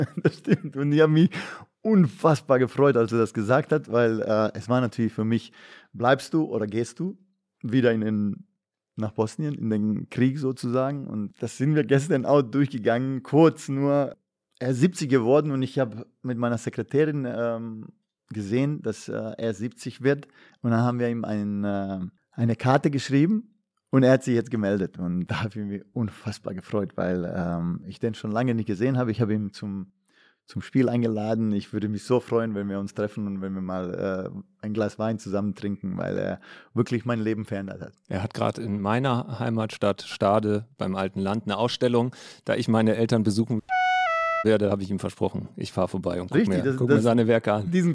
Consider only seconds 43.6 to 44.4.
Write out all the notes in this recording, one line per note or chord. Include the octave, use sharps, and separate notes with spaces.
F#5
E5